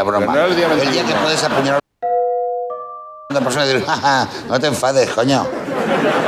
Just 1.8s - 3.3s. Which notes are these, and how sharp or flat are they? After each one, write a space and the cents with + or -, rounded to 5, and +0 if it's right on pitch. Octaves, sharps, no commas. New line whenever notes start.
B4 +0 F5 +25
D#5 -10 D6 +0